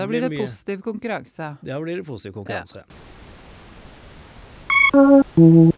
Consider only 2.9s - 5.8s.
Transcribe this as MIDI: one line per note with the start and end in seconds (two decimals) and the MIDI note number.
4.70 4.89 85
4.94 5.22 61
5.37 5.70 52